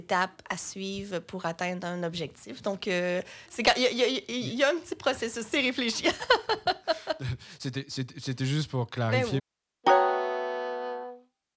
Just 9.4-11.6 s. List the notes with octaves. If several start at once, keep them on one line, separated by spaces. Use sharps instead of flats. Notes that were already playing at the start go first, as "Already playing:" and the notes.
A3 B3 F#4 C#5 G5 A#5 D#6 F#6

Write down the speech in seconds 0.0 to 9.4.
étapes à suivre pour atteindre un objectif. Donc, c'est il y, y, a un petit processus, c'est réfléchir. C'était juste pour clarifier.